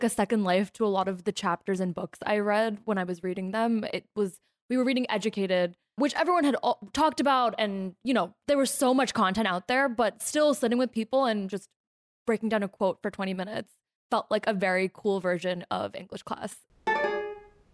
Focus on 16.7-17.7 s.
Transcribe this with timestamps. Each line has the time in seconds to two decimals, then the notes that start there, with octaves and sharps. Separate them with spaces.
16.87 A4
16.95 D5
17.04 G#4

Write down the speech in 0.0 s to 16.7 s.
a second life to a lot of the chapters and books I read when I was reading them. It was we were reading Educated, which everyone had all, talked about, and you know there was so much content out there, but still sitting with people and just breaking down a quote for 20 minutes felt like a very cool version of English class.